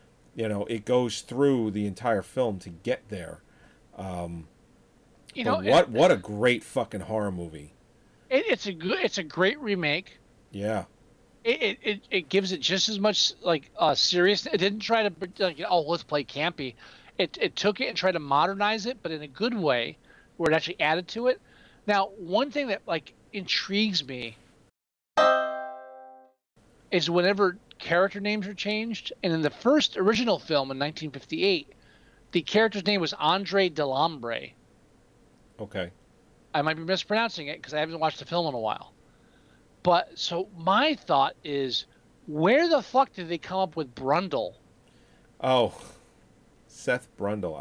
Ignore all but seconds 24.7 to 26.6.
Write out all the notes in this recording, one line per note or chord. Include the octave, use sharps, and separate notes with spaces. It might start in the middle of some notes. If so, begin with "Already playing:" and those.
C4 G4 C5 D#5 E5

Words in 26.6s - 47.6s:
is whenever character names are changed, and in the first original film in 1958, the character's name was Andre Delambre. Okay. I might be mispronouncing it because I haven't watched the film in a while. But so my thought is, where the fuck did they come up with Brundle? Oh, Seth Brundle.